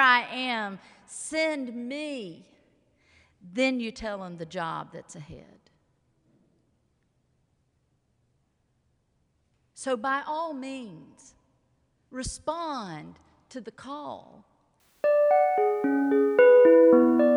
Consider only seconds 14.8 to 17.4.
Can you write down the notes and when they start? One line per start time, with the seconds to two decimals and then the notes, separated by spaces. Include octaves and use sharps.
15.04 D5
15.31 F#5
15.58 G#4
15.84 C#4
16.12 G#4
16.39 B4
16.65 E4
16.93 B3
17.20 D5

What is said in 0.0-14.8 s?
I am, send me. Then you tell them the job that's ahead. So, by all means, respond to the call.